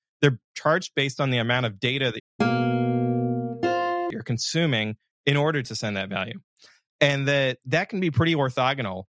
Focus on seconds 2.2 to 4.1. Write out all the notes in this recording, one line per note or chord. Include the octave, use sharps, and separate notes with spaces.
B2 A#3
F4 C5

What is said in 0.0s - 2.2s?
They're charged based on the amount of data that